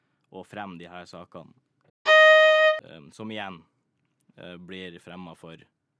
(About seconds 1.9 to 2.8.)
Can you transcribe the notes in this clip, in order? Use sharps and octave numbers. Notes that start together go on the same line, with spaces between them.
D#5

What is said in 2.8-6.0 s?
som igjen uh, blir fremma for